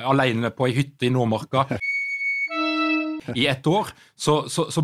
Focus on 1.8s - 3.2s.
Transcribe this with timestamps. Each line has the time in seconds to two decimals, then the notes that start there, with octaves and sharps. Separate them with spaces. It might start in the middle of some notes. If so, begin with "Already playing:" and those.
1.81 C#7
2.49 D#4 E5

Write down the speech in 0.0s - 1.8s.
alene på ei hytte i Nordmarka